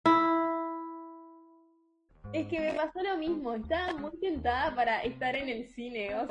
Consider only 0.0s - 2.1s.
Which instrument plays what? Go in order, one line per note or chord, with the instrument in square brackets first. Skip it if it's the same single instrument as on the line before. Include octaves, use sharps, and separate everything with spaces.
[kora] E4